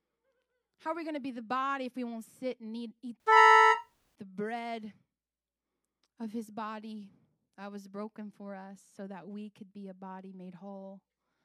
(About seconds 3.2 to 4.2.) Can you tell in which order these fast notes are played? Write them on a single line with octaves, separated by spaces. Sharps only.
A4 B5 A#5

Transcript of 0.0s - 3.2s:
How are we going to be the body if we won't sit and eat, eat